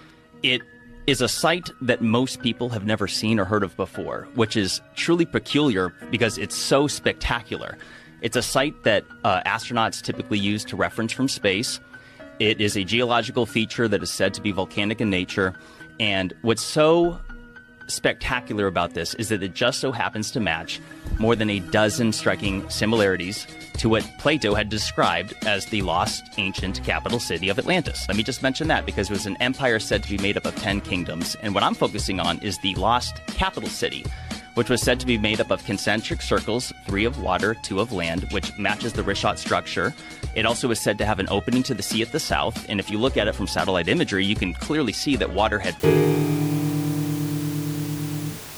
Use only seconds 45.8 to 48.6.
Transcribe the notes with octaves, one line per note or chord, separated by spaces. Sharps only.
A2 D3 D#3 F#4 G#4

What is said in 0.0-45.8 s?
It is a site that most people have never seen or heard of before, which is truly peculiar because it's so spectacular. It's a site that uh, astronauts typically use to reference from space. It is a geological feature that is said to be volcanic in nature. And what's so spectacular about this is that it just so happens to match more than a dozen striking similarities to what Plato had described as the lost ancient capital city of Atlantis. Let me just mention that because it was an empire said to be made up of 10 kingdoms, and what I'm focusing on is the lost capital city which was said to be made up of concentric circles, three of water, two of land, which matches the Rishat structure. It also was said to have an opening to the sea at the south, and if you look at it from satellite imagery, you can clearly see that water had